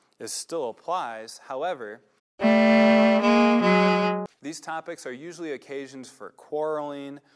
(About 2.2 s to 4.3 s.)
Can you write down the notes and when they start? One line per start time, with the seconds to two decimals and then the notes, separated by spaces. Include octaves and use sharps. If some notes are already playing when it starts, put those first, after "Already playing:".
2.40 G3 A3
3.21 G#3 A#3
3.62 F#3 G#3